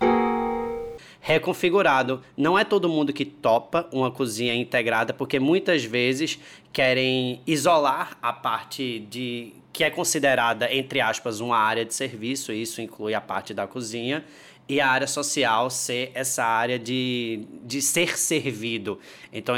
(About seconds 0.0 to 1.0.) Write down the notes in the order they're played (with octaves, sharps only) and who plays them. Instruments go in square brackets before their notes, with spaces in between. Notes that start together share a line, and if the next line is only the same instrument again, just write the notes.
[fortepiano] A#3 F#4 G#4 [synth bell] A#4 B4 G5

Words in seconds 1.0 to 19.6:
reconfigurado. Não é todo mundo que topa uma cozinha integrada, porque muitas vezes querem isolar a parte de que é considerada entre aspas uma área de serviço, isso inclui a parte da cozinha e a área social ser essa área de, de ser servido. Então